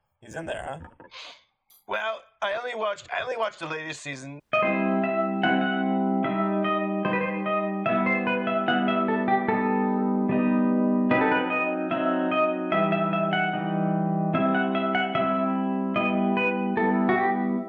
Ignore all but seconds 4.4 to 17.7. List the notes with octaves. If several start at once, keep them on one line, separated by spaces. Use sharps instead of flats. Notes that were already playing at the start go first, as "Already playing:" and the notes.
D#5
G3 C4 E4 C5
E5
G3 C4 E4 F#5
F#5
G3 D#4 E5
D#5
G3 D#4 C5
B4
C5
D#5
G3 B3 E4 E5
C5
B4
E5
G3 B3 E4 F#5
E5
A4
G4
G3 B3 D#4 A4
G3 B3 D#4
F#3 C4 D#4 B4
A4
B4
D#5
F#3 C4 D#4 E5
D#5
E3 G3 D#4 E5
E5
E5
F#5
E3 G3 D#4
G3 C4 E4 E5
F#5
E5
F#5
G3 C4 E4 E5
G3 B3 E4 D#5
B4
G3 B3 E4 A4
F#4
G4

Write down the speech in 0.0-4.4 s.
He's in there, huh? Well, I only watched. I only watched the latest season.